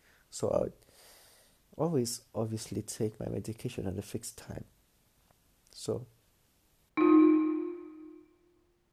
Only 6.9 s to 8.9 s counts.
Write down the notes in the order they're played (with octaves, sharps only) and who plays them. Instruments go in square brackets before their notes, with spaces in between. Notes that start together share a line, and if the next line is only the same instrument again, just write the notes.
[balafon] D#4 F4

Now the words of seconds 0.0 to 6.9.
So I would always obviously take my medication at a fixed time. So